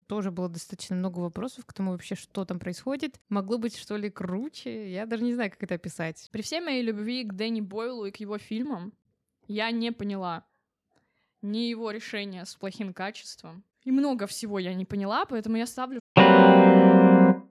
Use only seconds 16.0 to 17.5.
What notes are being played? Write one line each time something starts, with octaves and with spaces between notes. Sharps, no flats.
F#3 G3 A#3 C4 B4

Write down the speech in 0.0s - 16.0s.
тоже было достаточно много вопросов к тому вообще, что там происходит. Могло быть что ли круче? Я даже не знаю, как это описать. При всей моей любви к Дэнни Бойлу и к его фильмам, я не поняла ни его решения с плохим качеством, и много всего я не поняла, поэтому я ставлю